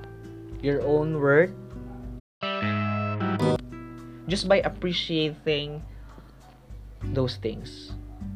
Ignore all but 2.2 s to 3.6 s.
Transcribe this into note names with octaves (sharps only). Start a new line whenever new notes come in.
G3 E5
G#2
F#3 G3 E4
D#2 B2 B3